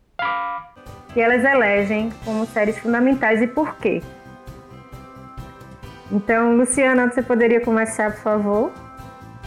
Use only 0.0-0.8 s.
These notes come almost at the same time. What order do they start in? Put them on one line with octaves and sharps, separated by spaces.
F5 B5 D6